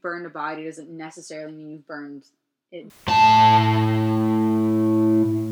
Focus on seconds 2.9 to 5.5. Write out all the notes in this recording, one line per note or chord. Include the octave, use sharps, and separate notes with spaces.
A2 A5